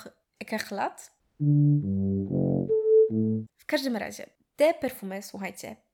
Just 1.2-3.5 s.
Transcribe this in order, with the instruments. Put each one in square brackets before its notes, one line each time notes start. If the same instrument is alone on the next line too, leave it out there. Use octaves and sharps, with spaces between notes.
[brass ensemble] D3
G2
F#1
A4
A2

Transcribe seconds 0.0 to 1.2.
Écarlate.